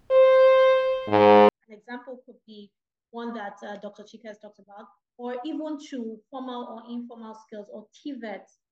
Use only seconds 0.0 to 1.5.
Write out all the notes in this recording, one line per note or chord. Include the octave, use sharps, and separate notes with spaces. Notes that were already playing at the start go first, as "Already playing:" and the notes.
C5
G#2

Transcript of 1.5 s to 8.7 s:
an example could be one that uh, Dr. Chika has talked about, or even to formal or informal skills or TVET